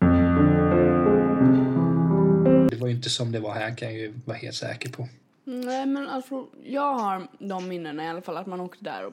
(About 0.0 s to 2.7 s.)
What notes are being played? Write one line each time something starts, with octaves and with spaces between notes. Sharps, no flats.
F2
D3
F3
G#3
C3
E3
G3
C4